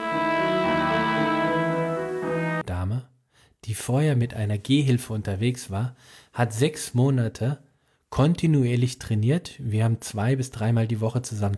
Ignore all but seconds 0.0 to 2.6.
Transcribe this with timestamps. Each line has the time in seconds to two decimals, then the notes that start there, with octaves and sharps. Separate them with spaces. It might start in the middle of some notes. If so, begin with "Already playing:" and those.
Already playing: A3 E4
0.12 D#3
0.38 F#3
0.64 D#2
0.90 A3
1.17 D#3
1.43 E3
1.70 B3
1.96 F#4
2.22 E3 D#4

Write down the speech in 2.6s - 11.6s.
Dame die vorher mit einer Gehhilfe unterwegs war, hat sechs Monate kontinuierlich trainiert. Wir haben zwei bis dreimal die Woche zusammen